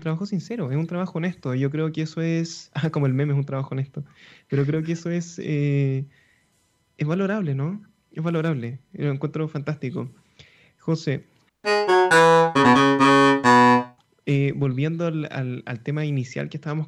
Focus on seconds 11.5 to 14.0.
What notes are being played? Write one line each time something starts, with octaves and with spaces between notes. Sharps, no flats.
G#3
F#3
E3
C#3
B2
C#3
C#3
B2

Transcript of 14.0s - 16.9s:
eh, volviendo al, al, tema inicial que estábamos